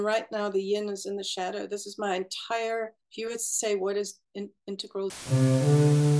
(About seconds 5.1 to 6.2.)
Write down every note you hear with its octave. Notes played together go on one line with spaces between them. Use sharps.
C3
D3